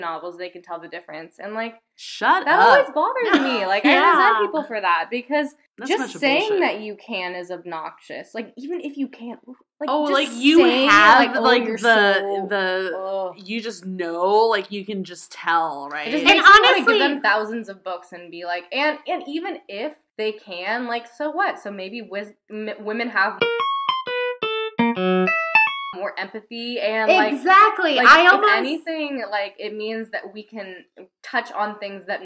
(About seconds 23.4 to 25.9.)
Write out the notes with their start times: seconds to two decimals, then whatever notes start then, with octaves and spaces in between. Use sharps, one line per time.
23.42 A#4
23.60 C#6
23.89 C6
24.07 B4
24.43 A4
24.79 A#3
24.96 F#3
25.27 E5
25.55 A5
25.67 C#6